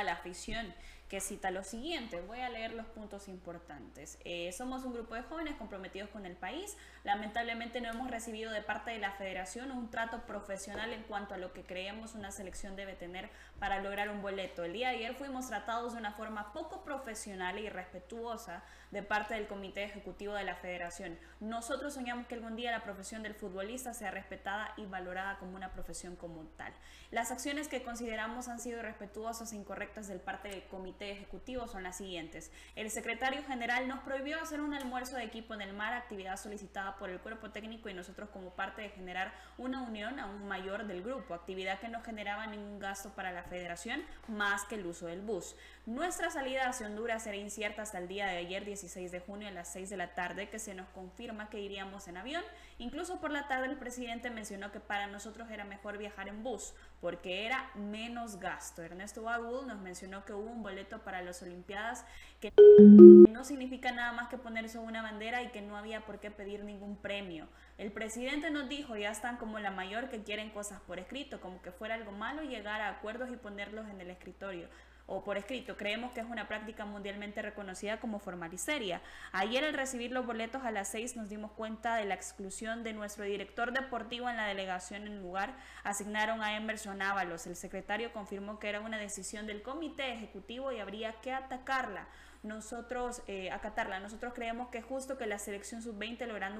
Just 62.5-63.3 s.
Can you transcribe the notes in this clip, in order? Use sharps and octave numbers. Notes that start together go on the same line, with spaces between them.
G#4
G#3
F4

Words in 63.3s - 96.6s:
no significa nada más que ponerse una bandera y que no había por qué pedir ningún premio. El presidente nos dijo, ya están como la mayor que quieren cosas por escrito, como que fuera algo malo llegar a acuerdos y ponerlos en el escritorio o por escrito. Creemos que es una práctica mundialmente reconocida como formal y seria. Ayer al recibir los boletos a las 6 nos dimos cuenta de la exclusión de nuestro director deportivo en la delegación en lugar asignaron a Emerson Ábalos. El secretario confirmó que era una decisión del comité ejecutivo y habría que atacarla nosotros eh, acatarla. Nosotros creemos que es justo que la selección sub-20 logrando